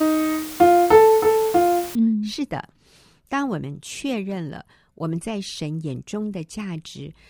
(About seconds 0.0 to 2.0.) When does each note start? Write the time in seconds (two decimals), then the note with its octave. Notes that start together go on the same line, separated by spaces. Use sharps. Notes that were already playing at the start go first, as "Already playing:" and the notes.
Already playing: D#4
0.60 F4
0.90 A4
1.22 A4
1.54 F4